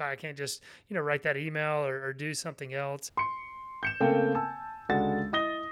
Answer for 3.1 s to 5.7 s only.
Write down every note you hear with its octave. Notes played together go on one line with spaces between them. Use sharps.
C6 C#7
G6 C#7 E7
C#3 A3 A#3 C4 G5
G#5 A5 E6
C#2 D3 G#3 F#4 A6
E4 D#5 D#6 A#6 G7